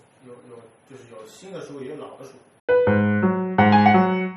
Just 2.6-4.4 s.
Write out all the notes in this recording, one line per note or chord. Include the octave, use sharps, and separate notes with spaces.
B4
G#2
F#3
G#2 F#5
G#5
F#5
F#3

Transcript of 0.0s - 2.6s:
有有就是有新的书，也有老的书。